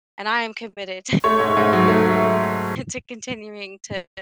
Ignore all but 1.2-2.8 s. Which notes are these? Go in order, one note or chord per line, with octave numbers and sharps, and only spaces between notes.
A3 C#5
G#2
G#2
F#3
A3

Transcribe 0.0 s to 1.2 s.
and i am committed